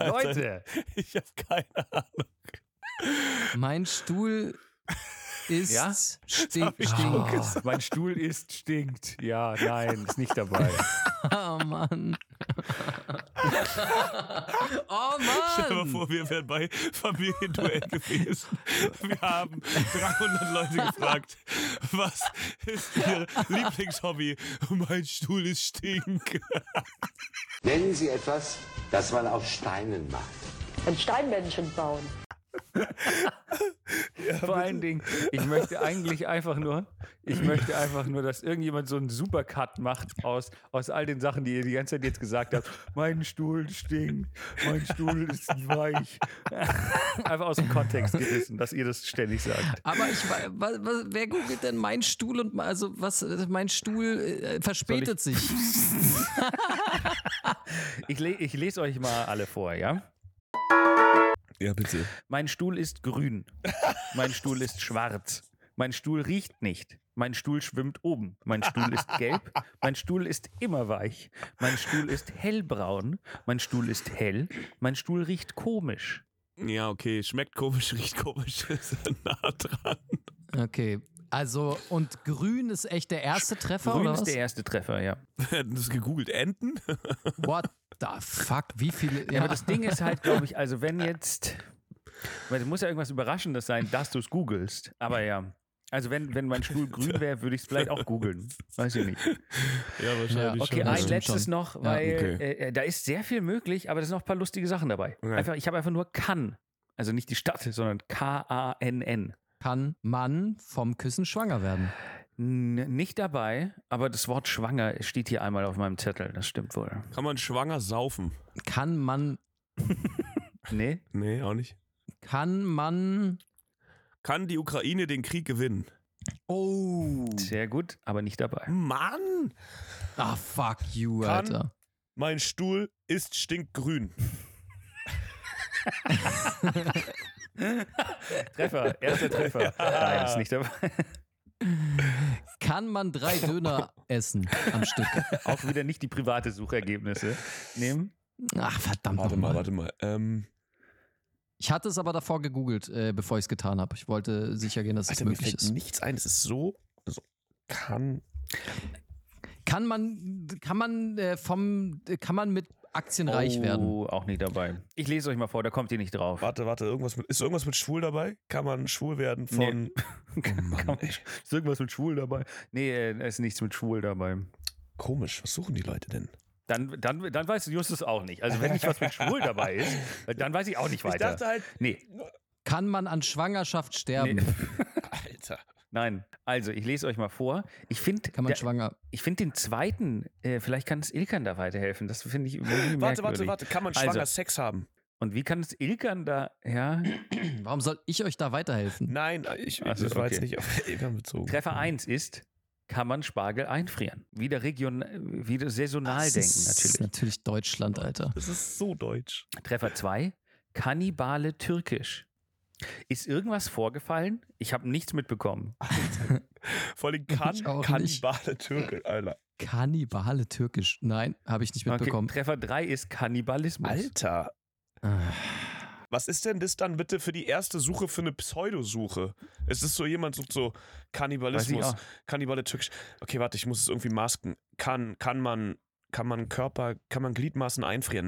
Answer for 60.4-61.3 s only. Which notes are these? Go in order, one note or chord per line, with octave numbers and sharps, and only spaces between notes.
B5
E4 A#4 C#5 G#5
C#5
A4 A#4 A#5
E4 A4 E5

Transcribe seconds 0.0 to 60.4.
Leute, Ich habe keine Ahnung. Mein Stuhl ist Ja? stinkt. Oh, mein Stuhl ist stinkt. Ja, nein, ist nicht dabei. oh Mann. oh Stell dir mal Mann. vor, wir wären bei Familienduell gewesen. Wir haben 300 Leute gefragt, was ist ihr Lieblingshobby? Mein Stuhl ist stink. Nennen Sie etwas, das man aus Steinen macht. Ein Steinmännchen bauen. Vor allen Dingen, ich möchte eigentlich einfach nur, ich möchte einfach nur, dass irgendjemand so einen Supercut macht aus, aus all den Sachen, die ihr die ganze Zeit jetzt gesagt habt. Mein Stuhl stinkt, mein Stuhl ist weich. Einfach aus dem Kontext gerissen, dass ihr das ständig sagt. Aber ich wa- wa- wa- wer googelt denn mein Stuhl und also was mein Stuhl äh, verspätet sich. Ich, le ich lese euch mal alle vor, ja?